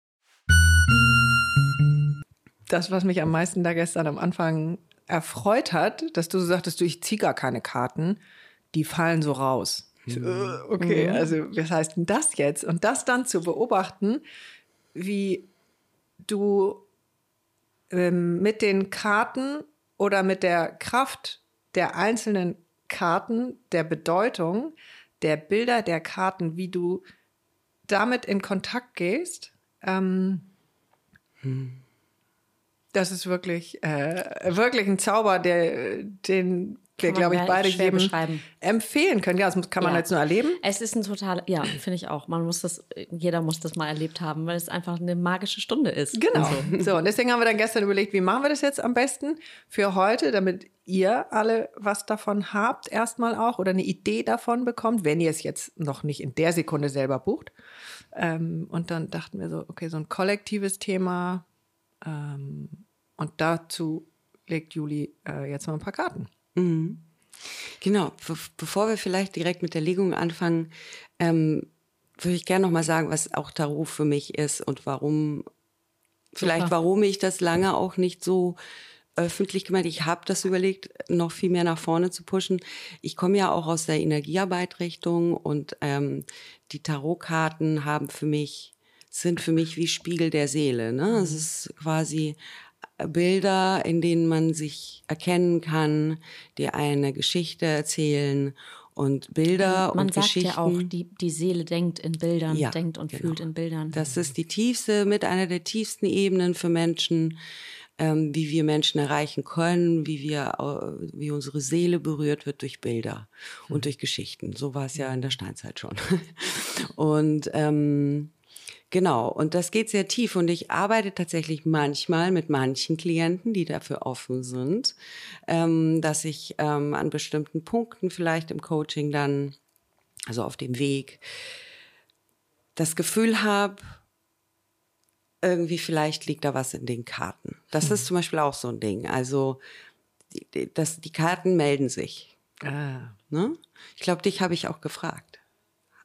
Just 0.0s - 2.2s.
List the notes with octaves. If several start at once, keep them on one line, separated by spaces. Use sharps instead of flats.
E2 F#6
B2 A#3 F6
C#3
D3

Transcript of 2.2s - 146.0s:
das, was mich am meisten da gestern am Anfang erfreut hat, dass du so sagtest, du, ich zieh gar keine Karten, die fallen so raus. Mhm. Okay, mhm. also was heißt denn das jetzt? Und das dann zu beobachten, wie du ähm, mit den Karten oder mit der Kraft der einzelnen Karten, der Bedeutung der Bilder der Karten, wie du damit in Kontakt gehst, ähm, hm. das ist wirklich, äh, wirklich ein Zauber, der, den wir, glaube ich, beide jedem empfehlen können. Ja, das kann man ja. jetzt nur erleben. Es ist ein total, ja, finde ich auch. Man muss das, jeder muss das mal erlebt haben, weil es einfach eine magische Stunde ist. Genau. So. so, und deswegen haben wir dann gestern überlegt, wie machen wir das jetzt am besten für heute, damit ihr alle was davon habt, erstmal auch, oder eine Idee davon bekommt, wenn ihr es jetzt noch nicht in der Sekunde selber bucht. Ähm, und dann dachten wir so, okay, so ein kollektives Thema. Ähm, und dazu legt Juli äh, jetzt mal ein paar Karten. Mhm. Genau, bevor wir vielleicht direkt mit der Legung anfangen, ähm, würde ich gerne nochmal sagen, was auch Tarot für mich ist und warum, vielleicht warum ich das lange auch nicht so öffentlich gemacht. Ich habe das überlegt, noch viel mehr nach vorne zu pushen. Ich komme ja auch aus der Energiearbeit-Richtung und ähm, die Tarotkarten haben für mich sind für mich wie Spiegel der Seele. Ne? Es mhm. ist quasi Bilder, in denen man sich erkennen kann, die eine Geschichte erzählen und Bilder man und Geschichten. Man sagt ja auch, die, die Seele denkt in Bildern, ja, denkt und genau. fühlt in Bildern. Das ist die tiefste, mit einer der tiefsten Ebenen für Menschen, ähm, wie wir Menschen erreichen können, wie wir, wie unsere Seele berührt wird durch Bilder und durch Geschichten. So war es ja in der Steinzeit schon. und ähm, Genau, und das geht sehr tief und ich arbeite tatsächlich manchmal mit manchen Klienten, die dafür offen sind, ähm, dass ich ähm, an bestimmten Punkten vielleicht im Coaching dann, also auf dem Weg, das Gefühl habe, irgendwie vielleicht liegt da was in den Karten. Das ist zum Beispiel auch so ein Ding. Also die, das, die Karten melden sich. Ah. Ne? Ich glaube, dich habe ich auch gefragt.